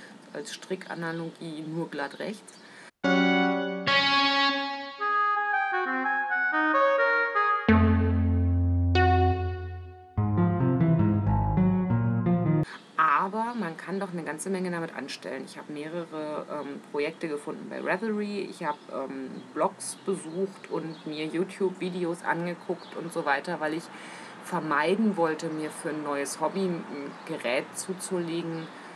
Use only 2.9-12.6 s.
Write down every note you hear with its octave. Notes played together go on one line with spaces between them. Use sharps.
F#3 G3 C#4 F#5
C#4 C#5
G#4
G#5
G5
F#4
C4
G#5
F#5
D#4
C#5
A#4
G#4
F2 A3
F#4
G#2
F3
C3
E3
G#2
G#1
F#3
A#2
F3
D#3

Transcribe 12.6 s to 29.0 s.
Aber man kann doch eine ganze Menge damit anstellen. Ich habe mehrere ähm, Projekte gefunden bei Revelry. Ich habe ähm, Blogs besucht und mir YouTube-Videos angeguckt und so weiter, weil ich vermeiden wollte, mir für ein neues Hobby ein Gerät zuzulegen,